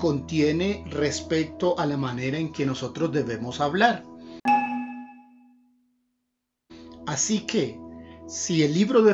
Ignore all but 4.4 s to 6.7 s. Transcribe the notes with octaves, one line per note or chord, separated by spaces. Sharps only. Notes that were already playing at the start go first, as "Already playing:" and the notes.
B3 G#5